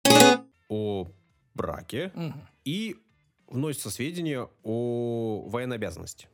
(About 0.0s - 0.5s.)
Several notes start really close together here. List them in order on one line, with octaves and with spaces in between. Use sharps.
C#4 G#4 D4 B3